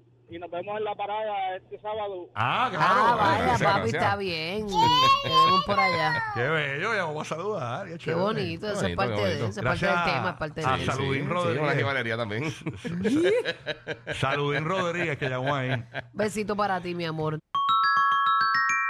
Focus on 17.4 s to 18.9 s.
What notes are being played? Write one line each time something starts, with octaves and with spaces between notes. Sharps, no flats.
C#6
E6
G#6
C#6
C#6
E6
G6
A#6
D7